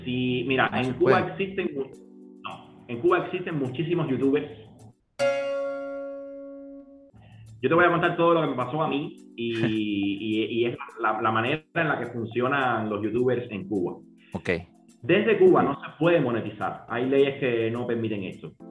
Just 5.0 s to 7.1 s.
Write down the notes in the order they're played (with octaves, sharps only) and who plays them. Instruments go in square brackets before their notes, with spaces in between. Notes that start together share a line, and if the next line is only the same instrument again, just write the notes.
[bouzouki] C#4 F5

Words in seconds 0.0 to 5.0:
Si, mira, en Cuba existen en Cuba existen muchísimos youtubers.